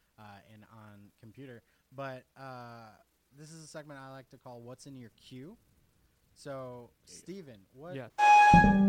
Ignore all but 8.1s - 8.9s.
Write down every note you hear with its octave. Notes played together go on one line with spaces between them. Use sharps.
G#5
F3
G3